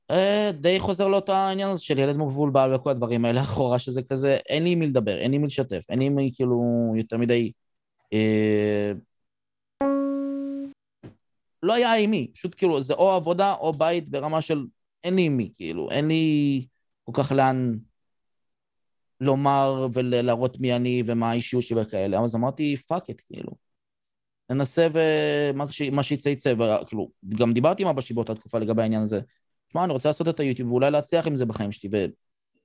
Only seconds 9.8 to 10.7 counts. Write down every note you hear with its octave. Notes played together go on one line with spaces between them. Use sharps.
C#4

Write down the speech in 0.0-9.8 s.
אה, די חוזר לאותו העניין הזה של ילד מבולבל וכל הדברים האלה אחורה, שזה כזה, אין לי מי לדבר, אין לי מי לשתף, אין לי מי כאילו יותר מדי... אה,